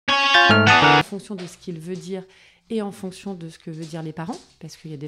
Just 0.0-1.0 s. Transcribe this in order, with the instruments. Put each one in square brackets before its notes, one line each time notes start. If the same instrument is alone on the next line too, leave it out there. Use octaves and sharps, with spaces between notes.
[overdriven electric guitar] C#4 C#5
[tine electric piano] F4 G6 A6
G#2 A3 F6
[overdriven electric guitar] E3 G#4 [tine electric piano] F#5 A5 D#6
[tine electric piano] D3 A#4 F#5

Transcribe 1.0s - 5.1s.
fonction de ce qu'il veut dire et en fonction de ce que veut dire les parents, parce qu'il y a des